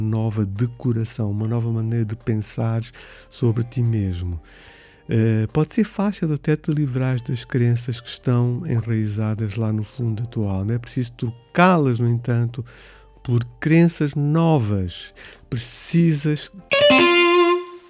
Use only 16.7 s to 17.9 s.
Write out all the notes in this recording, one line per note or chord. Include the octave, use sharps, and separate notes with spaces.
C#5
D5
C4
F4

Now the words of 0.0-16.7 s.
nova decoração, uma nova maneira de pensar sobre ti mesmo. Uh, pode ser fácil até te livrar das crenças que estão enraizadas lá no fundo da tua alma. É preciso trocá-las, no entanto, por crenças novas. Precisas